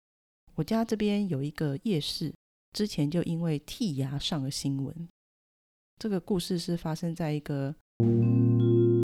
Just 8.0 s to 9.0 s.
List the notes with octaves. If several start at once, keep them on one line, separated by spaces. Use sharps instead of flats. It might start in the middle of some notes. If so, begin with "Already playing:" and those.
Already playing: A#2 G3
C4
F4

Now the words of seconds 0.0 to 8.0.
我家这边有一个夜市。之前就因为剔牙上了新闻。这个故事是发生在一个